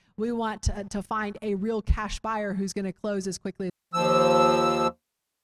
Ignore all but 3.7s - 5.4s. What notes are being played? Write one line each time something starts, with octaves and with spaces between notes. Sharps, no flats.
D#2 F3 E6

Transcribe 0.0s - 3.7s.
We want to, to find a real cash buyer who's going to close as quickly